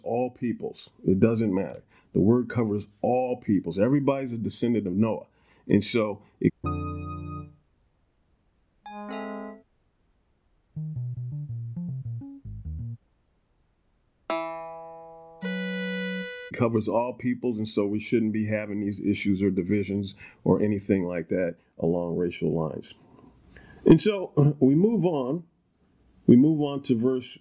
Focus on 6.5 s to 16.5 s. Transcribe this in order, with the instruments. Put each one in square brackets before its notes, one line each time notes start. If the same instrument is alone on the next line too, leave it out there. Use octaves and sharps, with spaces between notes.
[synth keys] F2 D3 D#6
[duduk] G#3 [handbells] G#5
[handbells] C4 A4 E5
[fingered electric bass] D#3
B2
B2
D3
A#2
F3
C3
A#2
C#4
G#1
D#2
A#2
[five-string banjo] E3
[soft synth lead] F#3 [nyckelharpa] B4